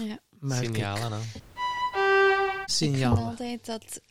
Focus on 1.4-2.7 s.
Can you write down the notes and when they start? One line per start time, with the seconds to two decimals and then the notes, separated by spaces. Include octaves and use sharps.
1.58 B5
1.95 G4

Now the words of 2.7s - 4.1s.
Signalen. Ik vind altijd dat...